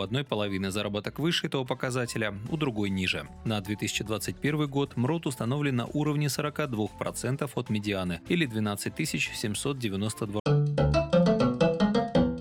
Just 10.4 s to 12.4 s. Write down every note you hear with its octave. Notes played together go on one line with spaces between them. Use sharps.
D3
D2
E4
F3
A3
B2
E3
G#3
A#3
E2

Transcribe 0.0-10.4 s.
одной половины заработок выше этого показателя, у другой ниже. На 2021 год год МРОД установлен на уровне 42% от медианы или 12 792